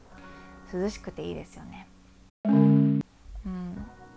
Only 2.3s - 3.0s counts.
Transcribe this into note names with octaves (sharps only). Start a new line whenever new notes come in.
D3 G#3 C#4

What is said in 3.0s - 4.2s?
うん。